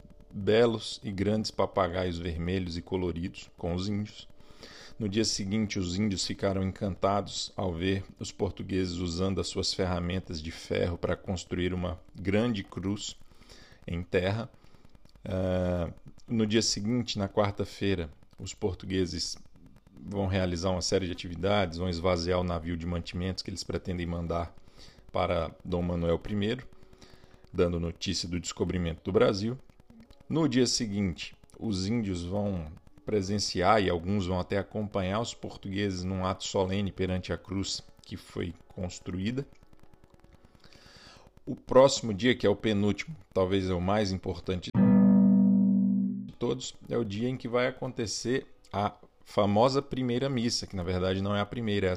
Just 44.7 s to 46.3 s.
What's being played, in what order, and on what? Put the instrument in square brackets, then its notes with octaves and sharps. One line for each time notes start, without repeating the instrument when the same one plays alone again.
[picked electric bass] A#2 G3 B3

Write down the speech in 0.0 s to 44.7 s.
belos e grandes papagaios vermelhos e coloridos com os índios. No dia seguinte, os índios ficaram encantados ao ver os portugueses usando as suas ferramentas de ferro para construir uma grande cruz em terra Uh, no dia seguinte, na quarta-feira, os portugueses vão realizar uma série de atividades, vão esvaziar o navio de mantimentos que eles pretendem mandar para Dom Manuel I, dando notícia do descobrimento do Brasil. No dia seguinte, os índios vão presenciar e alguns vão até acompanhar os portugueses num ato solene perante a cruz que foi construída. O próximo dia, que é o penúltimo, talvez é o mais importante